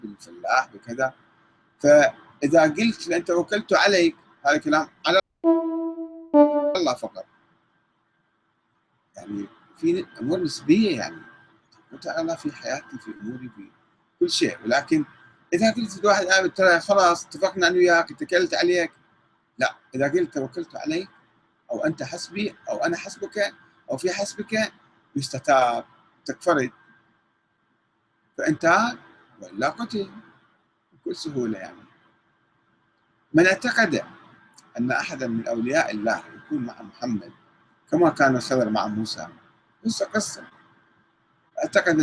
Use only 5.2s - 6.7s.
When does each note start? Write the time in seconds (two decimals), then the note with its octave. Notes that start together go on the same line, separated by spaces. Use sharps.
5.45 E4
6.34 D4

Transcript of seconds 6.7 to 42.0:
الله فقط. يعني في أمور نسبية يعني وتعالى في حياتي في أموري في كل شيء ولكن إذا قلت لواحد آه ترى خلاص اتفقنا أنا وياك اتكلت عليك. لا إذا قلت توكلت عليك أو أنت حسبي أو أنا حسبك أو في حسبك يستتاب تكفرت فأنت ولا قتل بكل سهولة يعني. من اعتقد أن أحدا من أولياء الله يكون مع محمد كما كان الخضر مع موسى. قصة قصة أعتقد